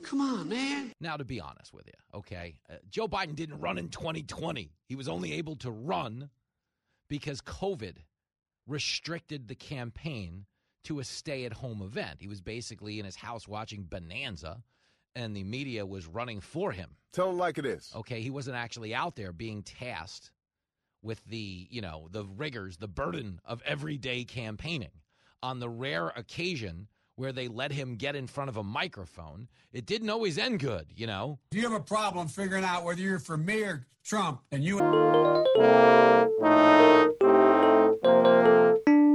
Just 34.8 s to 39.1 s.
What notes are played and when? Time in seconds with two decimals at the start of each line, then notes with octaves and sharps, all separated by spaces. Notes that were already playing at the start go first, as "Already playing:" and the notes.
Already playing: D#2 D#3 A#3 F4
34.93 A4
35.14 A#4
35.25 D5
35.35 D#5
35.45 C5
35.55 C2 C3 G3 A#3 A4
36.38 A#1 A2 A3 D#4
36.80 A#4
37.21 A2 A3 C4 D#4 G4
37.63 A4
38.04 C3 F3 A#3 C5
38.25 C5
38.46 A4
38.87 D4